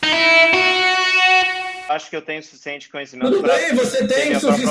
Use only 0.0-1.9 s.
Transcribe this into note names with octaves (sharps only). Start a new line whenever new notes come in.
D#4
E4
F#4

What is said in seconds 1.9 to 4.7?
acho que eu tenho suficiente conhecimento Tudo bem, você tem suficiente